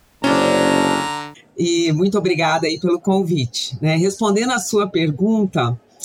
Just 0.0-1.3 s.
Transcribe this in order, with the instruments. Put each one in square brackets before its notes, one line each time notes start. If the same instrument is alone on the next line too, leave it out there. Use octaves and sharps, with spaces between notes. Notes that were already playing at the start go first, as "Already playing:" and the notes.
[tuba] F#1 [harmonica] D3 A#5 [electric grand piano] C#4 [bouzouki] D4 C5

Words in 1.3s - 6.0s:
e muito obrigada aí pelo convite. Né? Respondendo a sua pergunta,